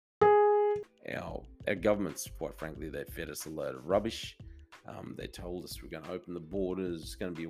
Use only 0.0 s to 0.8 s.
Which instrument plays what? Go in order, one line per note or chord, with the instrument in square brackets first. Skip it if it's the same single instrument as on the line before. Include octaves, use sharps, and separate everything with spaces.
[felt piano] G#4